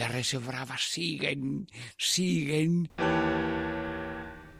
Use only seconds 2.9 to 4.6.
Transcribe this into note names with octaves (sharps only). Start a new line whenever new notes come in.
D#2 E3 G4 C#5 A5 F#6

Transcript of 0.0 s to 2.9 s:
las reses bravas siguen, siguen,